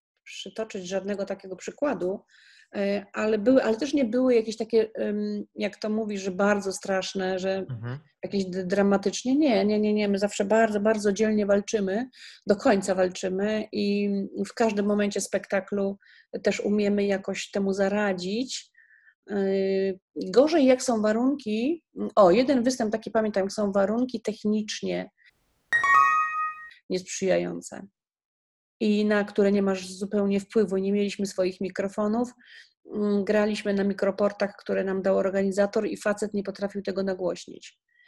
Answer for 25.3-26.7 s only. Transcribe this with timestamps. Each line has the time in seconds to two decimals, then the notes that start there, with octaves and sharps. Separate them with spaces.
25.73 A#6
25.84 C#6
25.94 D#6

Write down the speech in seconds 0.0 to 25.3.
przytoczyć żadnego takiego przykładu, ale były, ale też nie były jakieś takie, jak to mówisz, że bardzo straszne, że Mhm. jakieś dramatycznie. Nie, nie, nie, nie. My zawsze bardzo, bardzo dzielnie walczymy, do końca walczymy i w każdym momencie spektaklu też umiemy jakoś temu zaradzić. Yy, Gorzej, jak są warunki. O, jeden występ taki pamiętam, są warunki technicznie